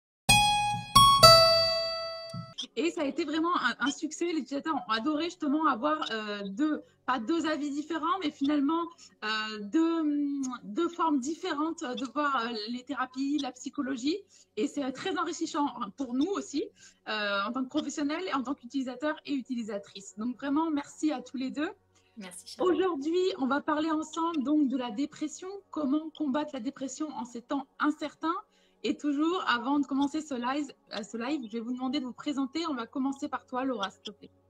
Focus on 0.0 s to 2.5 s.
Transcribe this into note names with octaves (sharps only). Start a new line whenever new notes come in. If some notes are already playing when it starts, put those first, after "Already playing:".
G#5
C#6
E5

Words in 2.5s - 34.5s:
et ça a été vraiment un, succès. Les utilisateurs ont adoré justement avoir euh, deux, pas deux avis différents, mais finalement euh, deux, deux formes différentes de voir les thérapies, la psychologie, et c'est très enrichissant pour nous aussi euh, en tant que professionnels et en tant qu'utilisateurs et utilisatrices. Donc vraiment, merci à tous les deux. Aujourd'hui, on va parler ensemble donc de la dépression, comment combattre la dépression en ces temps incertains. Et toujours, avant de commencer ce live, euh, ce live, je vais vous demander de vous présenter. On va commencer par toi, Laura, s'il te plaît.